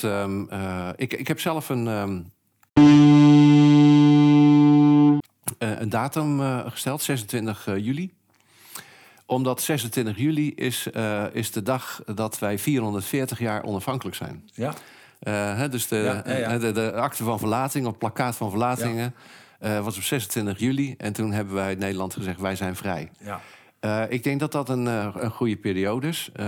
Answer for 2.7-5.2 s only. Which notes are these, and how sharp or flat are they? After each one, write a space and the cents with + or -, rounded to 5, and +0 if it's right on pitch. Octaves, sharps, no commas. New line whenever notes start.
D3 +10 D4 +0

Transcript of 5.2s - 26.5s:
een datum gesteld, 26 juli omdat 26 juli is, uh, is de dag dat wij 440 jaar onafhankelijk zijn. Ja. hè, dus de, De, de, akte van verlating, op plakkaat van verlatingen... was op 26 juli. En toen hebben wij Nederland gezegd, wij zijn vrij. Ja. ik denk dat dat een, een goede periode is.